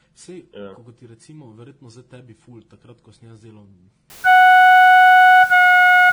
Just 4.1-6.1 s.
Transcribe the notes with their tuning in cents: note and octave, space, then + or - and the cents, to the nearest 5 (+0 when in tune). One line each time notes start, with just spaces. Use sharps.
F#5 -5
F#5 -35